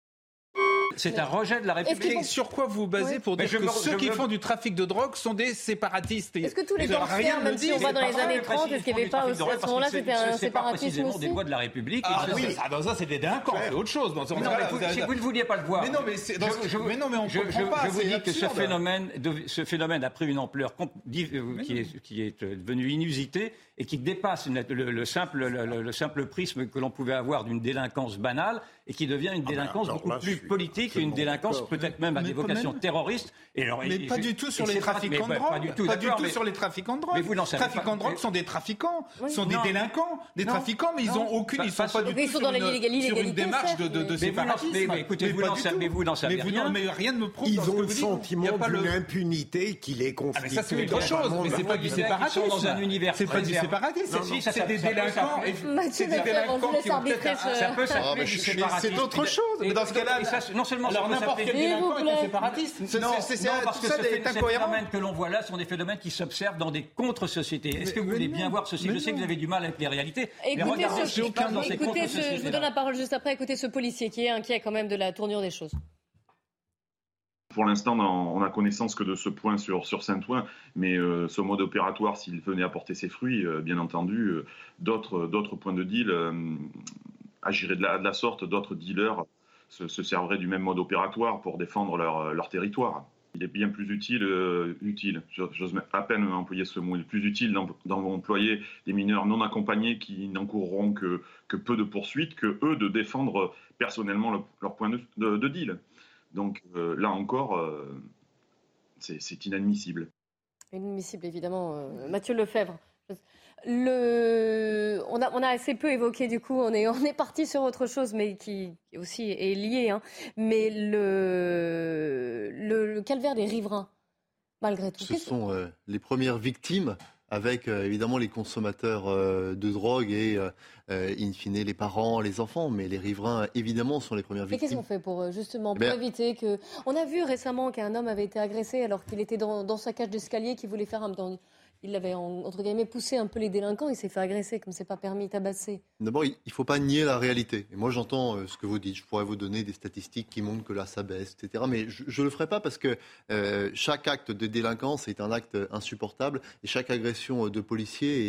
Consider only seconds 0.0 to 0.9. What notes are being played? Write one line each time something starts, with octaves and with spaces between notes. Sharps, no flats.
G4 C6 C#6